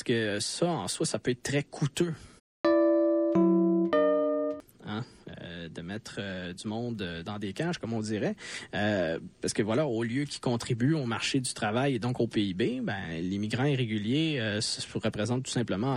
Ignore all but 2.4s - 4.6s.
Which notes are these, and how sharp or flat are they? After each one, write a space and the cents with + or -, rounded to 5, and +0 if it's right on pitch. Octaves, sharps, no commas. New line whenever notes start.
E4 +15 D5 +0
F#3 +0 E4 +25
D4 -30 A#4 +0 D#5 -45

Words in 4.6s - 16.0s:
Hein, euh, de mettre euh, du monde euh, dans des cages, comme on dirait. parce que voilà, au lieu qu'ils contribuent au marché du travail et donc au PIB, ben, les migrants irréguliers représentent tout simplement